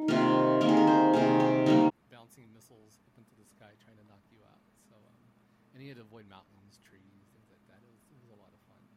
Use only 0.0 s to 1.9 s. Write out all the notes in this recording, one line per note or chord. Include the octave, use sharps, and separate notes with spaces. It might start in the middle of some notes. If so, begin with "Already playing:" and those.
Already playing: D#4
C3 D#3 A#3 F4
C3 D#3 A#3 A#4
G#4
A#4
C5
C3 D#3 A#3 G#4
G4
D#3 G3 A#3 D#4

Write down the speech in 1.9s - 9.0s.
bouncing missiles up into the sky trying to knock you out. So, um, and you had to avoid mountains, trees, things like that. It was, it was a lot of fun.